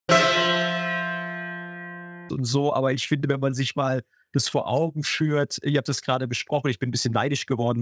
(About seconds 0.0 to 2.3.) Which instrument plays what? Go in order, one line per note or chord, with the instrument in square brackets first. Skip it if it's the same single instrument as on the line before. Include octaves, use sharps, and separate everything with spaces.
[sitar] F3 E5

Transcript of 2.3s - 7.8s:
und so, aber ich finde, wenn man sich mal das vor Augen führt. Ich habe das gerade besprochen, ich bin ein bisschen neidisch geworden,